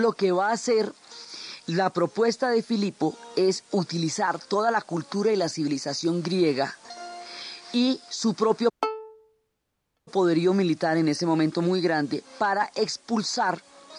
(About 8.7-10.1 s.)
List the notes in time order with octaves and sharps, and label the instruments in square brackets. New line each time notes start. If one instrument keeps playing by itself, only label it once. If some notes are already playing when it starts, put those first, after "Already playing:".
[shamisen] A4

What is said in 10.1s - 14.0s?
poderío militar en ese momento muy grande para expulsar